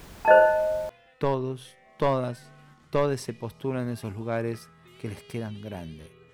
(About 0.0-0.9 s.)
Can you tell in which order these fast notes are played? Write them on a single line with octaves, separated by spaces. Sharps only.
A5 D#5 C5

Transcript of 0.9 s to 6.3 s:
todos, todas, todos se postulan en esos lugares que les quedan grandes